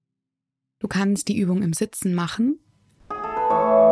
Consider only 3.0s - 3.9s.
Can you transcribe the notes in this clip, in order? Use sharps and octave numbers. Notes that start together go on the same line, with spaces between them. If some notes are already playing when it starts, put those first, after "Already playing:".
Already playing: F#4
G#4
A4
B4
A2 E3 C#5